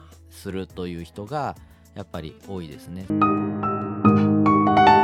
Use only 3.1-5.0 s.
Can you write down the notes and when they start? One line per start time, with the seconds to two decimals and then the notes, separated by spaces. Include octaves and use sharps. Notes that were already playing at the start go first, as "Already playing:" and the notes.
Already playing: G#2 D#3
3.22 D#6
3.63 E6
4.04 G#2 D#3 D#6
4.46 C#6
4.67 F#5
4.77 F#5
4.87 A5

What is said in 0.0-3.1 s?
するという人がやっぱり多いですね。